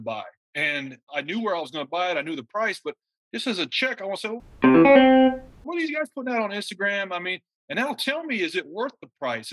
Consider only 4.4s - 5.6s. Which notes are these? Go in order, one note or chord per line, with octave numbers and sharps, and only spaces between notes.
C3
E3
C#4
C4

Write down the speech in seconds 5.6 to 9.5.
what are these guys putting out on Instagram? I mean, and that'll tell me is it worth the price?